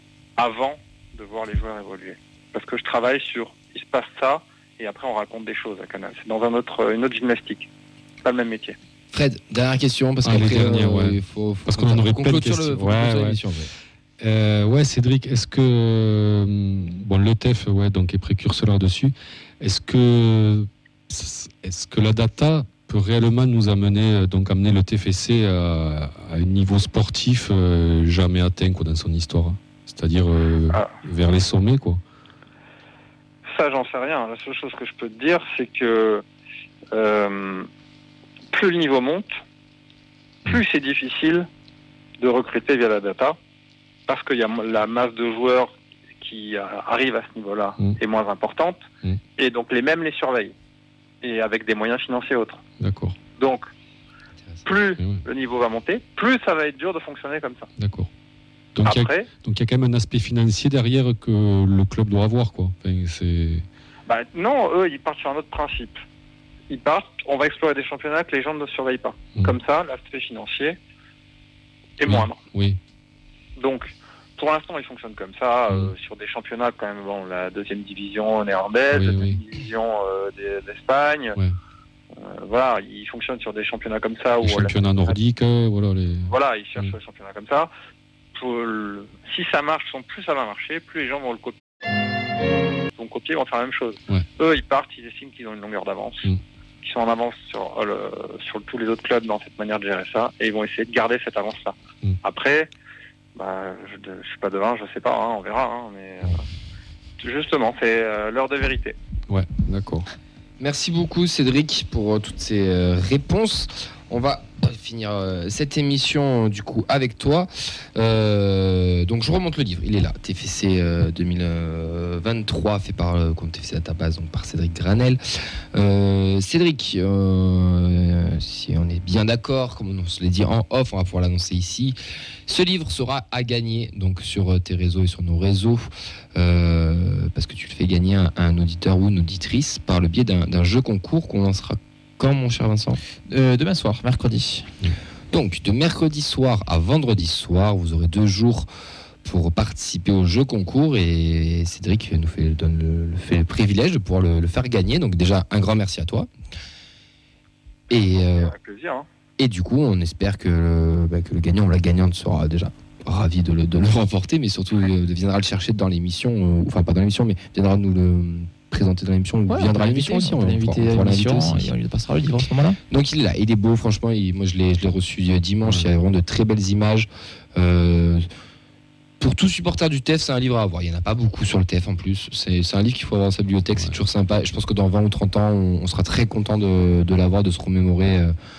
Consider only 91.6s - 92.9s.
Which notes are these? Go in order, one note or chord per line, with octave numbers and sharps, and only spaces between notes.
G#2 B2 F5 A6
F2 C#3 A#4 C#5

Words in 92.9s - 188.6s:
vont copier, vont faire la même chose. Ouais. Eux, ils partent, ils estiment qu'ils ont une longueur d'avance, Mm. qu'ils sont en avance sur, le- sur tous les autres clubs dans cette manière de gérer ça, et ils vont essayer de garder cette avance-là. Mm. Après, bah, je, je suis pas devin, je sais pas, hein, on verra, hein, mais euh, justement, c'est euh, l'heure de vérité. Ouais, d'accord. Merci beaucoup Cédric pour euh, toutes ces réponses. On va euh, finir euh, cette émission euh, du coup avec toi. Euh, donc je remonte le livre, il est là. TFC euh, 2023 fait par le compte TFC Database donc par Cédric Granel. Euh, Cédric, euh, si on est bien d'accord, comme on se l'a dit en off, on va pouvoir l'annoncer ici. Ce livre sera à gagner donc sur euh, tes réseaux et sur nos réseaux, euh, parce que tu le fais gagner à un auditeur ou une auditrice par le biais d'un jeu concours qu'on lancera quand, mon cher Vincent Euh, demain soir, mercredi. Donc, de mercredi soir à vendredi soir, vous aurez deux jours pour participer au jeu concours et Cédric nous fait, donne le, le- fait le privilège de pouvoir le, le faire gagner. Donc, déjà, un grand merci à toi. Et, euh, Avec plaisir. hein. et du coup, on espère que le, bah, que le gagnant ou la gagnante sera déjà ravi de le, de le remporter, mais surtout euh, viendra le chercher dans l'émission, euh, enfin pas dans l'émission, mais viendra nous le présenter dans l'émission, ou viendra à l'émission aussi. On on l'inviter à l'émission et on lui passera le livre à ce moment-là. Donc il est là, il est beau, franchement. il- moi, je l'ai, je l'ai reçu euh, dimanche. Il y a vraiment de très belles images. Euh, pour tout supporter du TEF, c'est un livre à avoir. Il n'y en a pas beaucoup sur le TEF en plus. C'est, c'est un livre qu'il faut avoir dans sa bibliothèque. C'est toujours sympa. Je pense que dans 20 ou 30 ans, on, on sera très content de, de l'avoir, de se remémorer, euh,